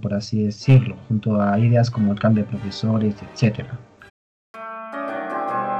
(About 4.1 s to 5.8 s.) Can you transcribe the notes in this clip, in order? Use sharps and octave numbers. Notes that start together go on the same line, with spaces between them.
A3
C#4 D5 D#5
D#3 F#3 D4 D5
F3 C4 G#4
B2 G3 C4 G#4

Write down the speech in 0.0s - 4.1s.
por así decirlo junto a ideas como el cambio de profesores etcétera.